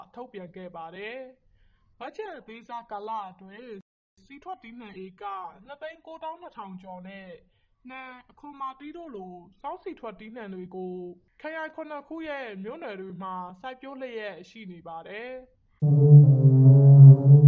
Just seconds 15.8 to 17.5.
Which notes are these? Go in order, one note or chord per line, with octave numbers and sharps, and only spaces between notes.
D3
C#3
D3
C3
C#3
C3
C#3
C#3
D3